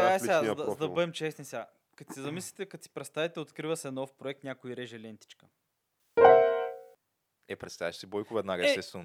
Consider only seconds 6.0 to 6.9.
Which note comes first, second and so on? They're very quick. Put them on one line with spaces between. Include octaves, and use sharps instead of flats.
A#4 C5 F#5 E5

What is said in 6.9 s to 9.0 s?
Е, представяш си Бойко веднага, Е! естествено.